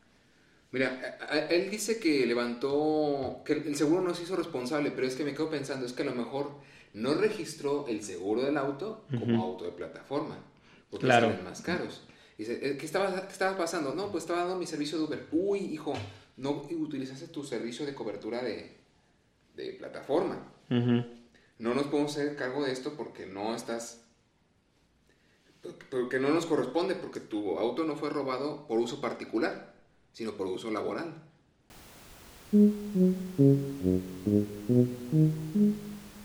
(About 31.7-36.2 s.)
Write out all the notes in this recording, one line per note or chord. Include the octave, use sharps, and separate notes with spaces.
G#3
F#3
C#3
F#2
G#2
B2
D#3
G#3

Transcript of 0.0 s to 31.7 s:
Mira, a- a- él dice que levantó, que el seguro no se hizo responsable, pero es que me quedo pensando, es que a lo mejor no registró el seguro del auto como auto de plataforma, porque Claro. salen más caros. Dice, "Eh, ¿qué estaba, ¿qué estaba pasando? No, pues estaba dando mi servicio de Uber. Uy, hijo, no utilizaste tu servicio de cobertura de, de plataforma. No nos podemos hacer cargo de esto porque no estás... Porque no nos corresponde, porque tu auto no fue robado por uso particular, sino por uso laboral.